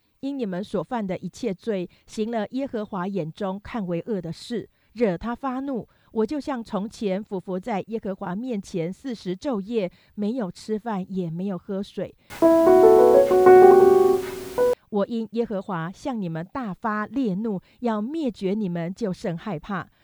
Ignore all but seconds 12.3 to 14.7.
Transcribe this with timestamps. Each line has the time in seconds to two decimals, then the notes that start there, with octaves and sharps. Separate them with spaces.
12.42 E4
12.66 F#4
12.83 A4
12.99 B4
13.14 C#5
13.31 F#4
13.46 F#4
13.62 G4
13.71 F#4
13.80 G4
14.58 B4